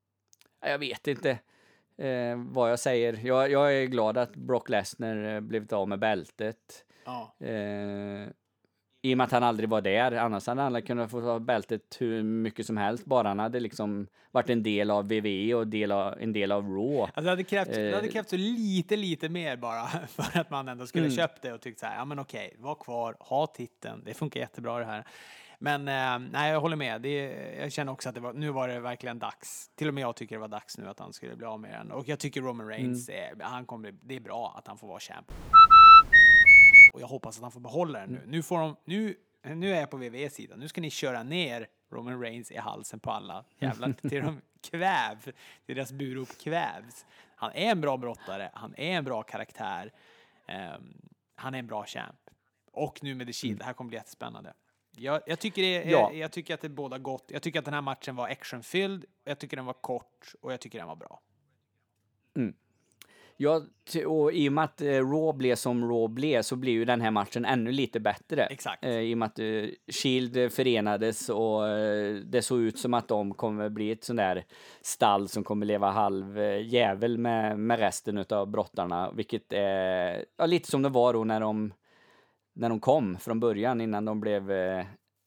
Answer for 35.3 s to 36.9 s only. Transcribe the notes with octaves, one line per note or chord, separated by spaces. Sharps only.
E6
E6
A#6
C#7
C#7